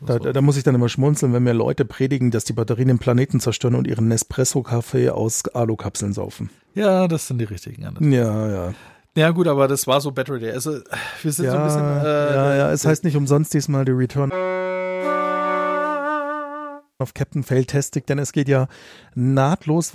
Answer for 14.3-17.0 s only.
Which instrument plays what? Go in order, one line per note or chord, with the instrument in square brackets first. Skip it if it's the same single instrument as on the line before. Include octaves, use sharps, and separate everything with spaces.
[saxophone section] F#3
[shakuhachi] D4